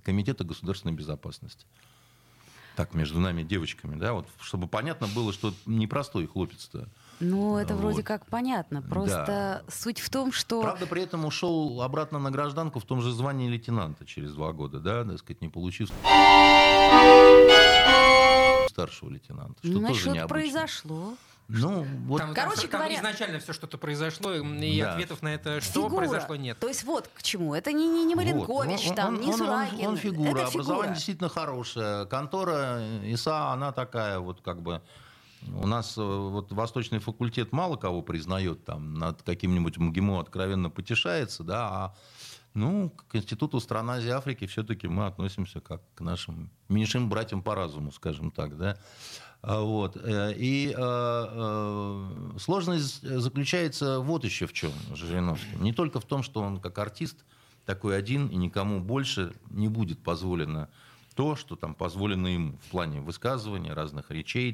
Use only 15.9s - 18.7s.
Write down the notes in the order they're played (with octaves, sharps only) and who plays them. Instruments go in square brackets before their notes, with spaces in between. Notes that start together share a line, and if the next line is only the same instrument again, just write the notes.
[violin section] D4 G4 F5 G5 A#5 B5
B3 D#4 G4 B4
G#4 E5 F#5 F#6
C4 C#6 C#7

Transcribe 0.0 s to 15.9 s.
Комитета государственной безопасности так между нами девочками, да, вот, чтобы понятно было, что непростой хлопец-то. Ну, это вот. вроде как понятно. Просто да. суть в том, что... Правда, при этом ушел обратно на гражданку в том же звании лейтенанта через два года, да, так сказать, не получив